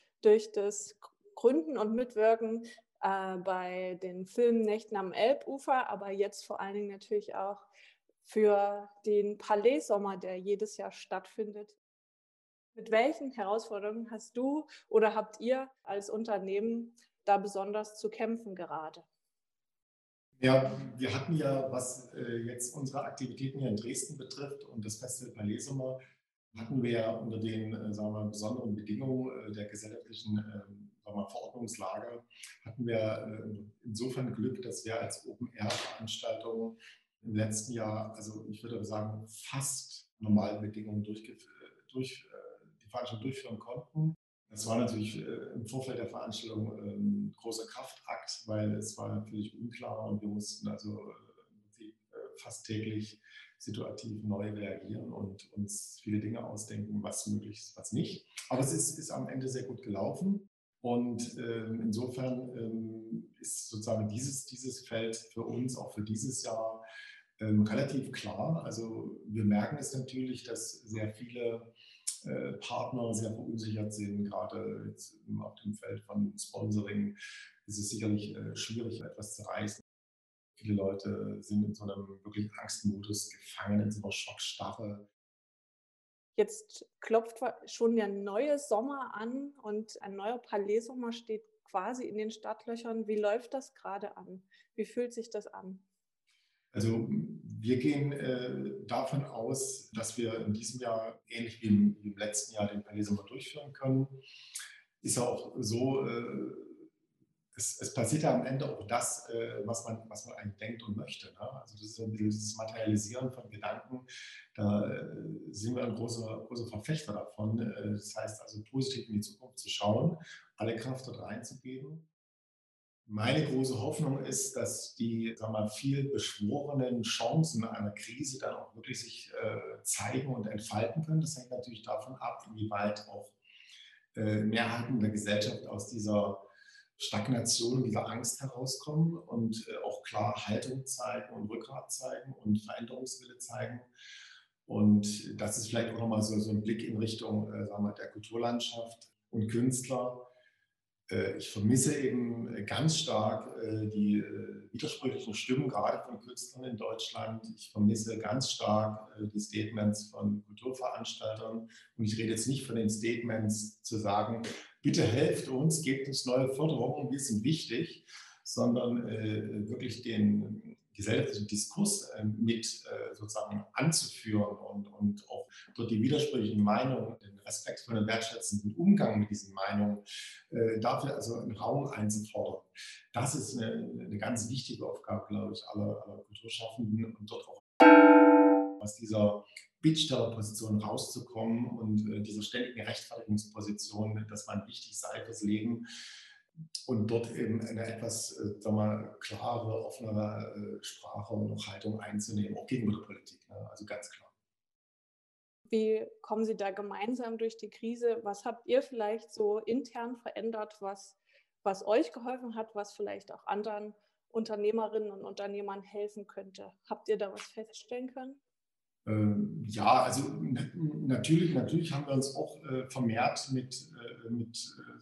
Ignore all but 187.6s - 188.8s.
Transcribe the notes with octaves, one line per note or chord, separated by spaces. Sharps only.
D4 D#4 B4 E5 G5 A5